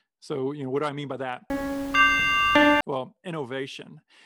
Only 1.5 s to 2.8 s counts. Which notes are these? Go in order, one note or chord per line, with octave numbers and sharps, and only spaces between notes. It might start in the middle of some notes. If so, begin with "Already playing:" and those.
Already playing: C#4
D6 G6 C7 F7
D4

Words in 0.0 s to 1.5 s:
So, you know, what do I mean by that?